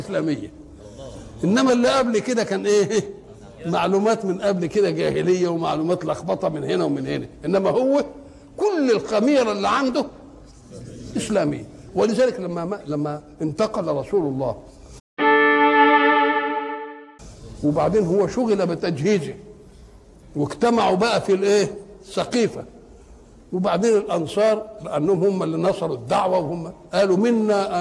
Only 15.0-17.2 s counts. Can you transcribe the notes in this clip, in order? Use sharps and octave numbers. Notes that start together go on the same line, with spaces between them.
D4 A4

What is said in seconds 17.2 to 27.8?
وبعدين هو شغل بتجهيزه واجتمعوا بقى في الإيه؟ سقيفة. وبعدين الأنصار لأنهم هم اللي نصروا الدعوة وهم قالوا منا